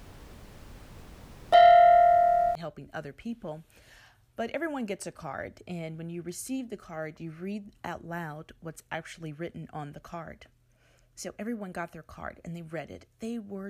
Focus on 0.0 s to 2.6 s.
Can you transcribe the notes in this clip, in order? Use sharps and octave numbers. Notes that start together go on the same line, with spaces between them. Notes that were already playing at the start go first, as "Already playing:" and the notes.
E5 F5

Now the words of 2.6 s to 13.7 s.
helping other people. But everyone gets a card, and when you receive the card, you read out loud what's actually written on the card. So everyone got their card and they read it. They were